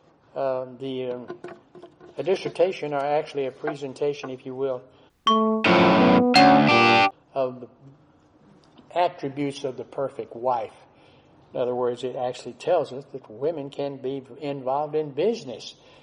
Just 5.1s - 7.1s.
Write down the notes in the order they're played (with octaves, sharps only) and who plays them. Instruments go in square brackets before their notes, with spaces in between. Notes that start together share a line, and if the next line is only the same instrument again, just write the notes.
[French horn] A3 [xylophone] C#6
[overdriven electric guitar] F#2 A2 [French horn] F3
[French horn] B3
[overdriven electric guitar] D2 [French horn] C#4 [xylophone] F#5
[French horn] A#2 [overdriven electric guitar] D4 G4